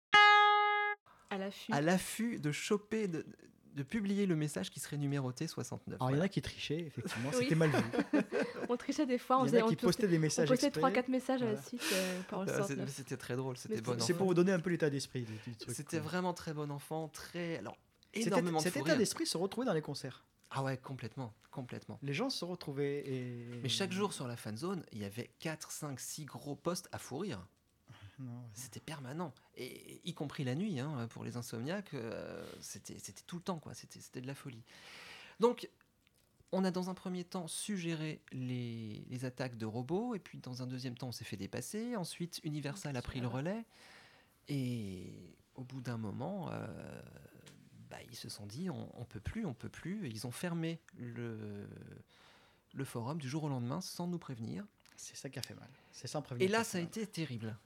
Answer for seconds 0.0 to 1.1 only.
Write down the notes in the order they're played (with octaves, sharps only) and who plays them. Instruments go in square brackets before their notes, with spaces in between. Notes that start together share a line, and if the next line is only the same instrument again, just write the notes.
[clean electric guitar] G#4